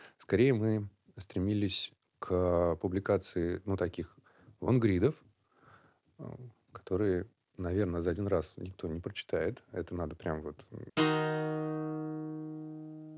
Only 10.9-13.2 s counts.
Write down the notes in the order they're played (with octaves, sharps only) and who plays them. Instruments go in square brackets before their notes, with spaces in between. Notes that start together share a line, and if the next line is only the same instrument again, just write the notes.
[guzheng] D#3 D#4 F#4 C6